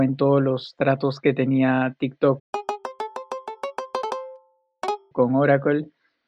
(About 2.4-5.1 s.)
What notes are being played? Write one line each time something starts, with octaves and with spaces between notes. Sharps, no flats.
G#4
G#4
C5
A4
C5
C5
A4
C#5
C5
C5
A4
C5
F#4
G#4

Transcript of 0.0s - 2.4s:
en todos los tratos que tenía TikTok